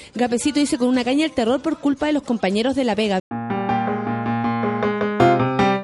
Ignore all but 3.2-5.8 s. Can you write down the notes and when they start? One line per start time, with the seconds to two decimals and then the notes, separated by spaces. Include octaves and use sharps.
3.31 A#2
3.50 G3
3.69 A#2 G4
3.87 G#3
4.07 A#2
4.26 A#2
4.44 A#2
4.63 G#3
4.83 G#3
5.01 G#3
5.20 C3 F4
5.39 C3
5.59 G3 G4